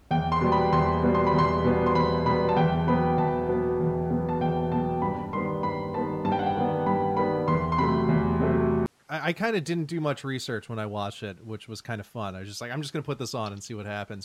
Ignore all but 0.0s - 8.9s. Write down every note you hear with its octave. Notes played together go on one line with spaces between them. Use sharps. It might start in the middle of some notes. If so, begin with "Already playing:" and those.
E2 G5
C6
B2 G3 B3
B5
E2 C6
B2 G3 B3
C6
B5
E2 C6
B2 G3 B3
C6
E2 B5
B2 G3 B3 B5
A5
E2 G5
B2 F#3 B3 B5
E2 A5
B2 F#3 B3
E2
B2 F#3 B3
A5
E2 G5
B2 F#3 B3 A5
G2 B5
D#3 G3 B3 C6
G2 B5
D#3 G3 B3 A5
G2 A5
G5
F#5
G5
D#3 G3 B3
G2 B5
D#3 G3 B3 B5
E2 C6
C6
C3 F#3 A3 B5
E2
C3 F#3 A3